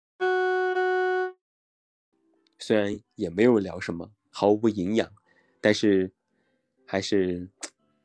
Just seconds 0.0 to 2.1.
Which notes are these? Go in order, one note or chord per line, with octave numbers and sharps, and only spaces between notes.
F#4
F#4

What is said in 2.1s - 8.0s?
虽然也没有聊什么，毫无营养，但是还是